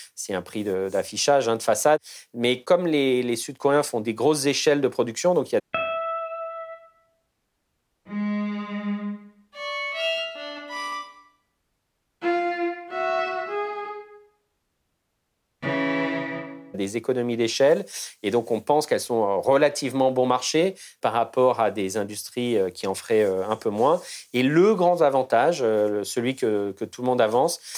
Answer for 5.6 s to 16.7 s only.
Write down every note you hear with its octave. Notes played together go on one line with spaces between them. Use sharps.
E5
G#3
D5 C#6
E5 F6
D4
B5 D6
F4
F#4 E5
G#4
C#3 E3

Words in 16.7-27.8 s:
des économies d'échelle, et donc on pense qu'elles sont relativement bon marché par rapport à des industries euh, qui en feraient euh, un peu moins. Et le grand avantage, euh, celui que, que tout le monde avance,